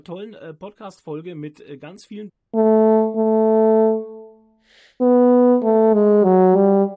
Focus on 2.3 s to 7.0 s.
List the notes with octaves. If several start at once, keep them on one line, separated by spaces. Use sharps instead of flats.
A3
A3
B3
A3
G#3
F#3
G3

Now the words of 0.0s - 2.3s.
tollen äh, Podcast-Folge mit äh, ganz vielen